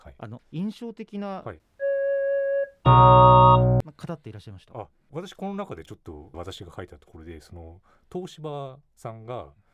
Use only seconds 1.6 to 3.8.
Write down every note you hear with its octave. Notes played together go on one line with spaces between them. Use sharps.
C#5
B1 A#5 C#6 D#6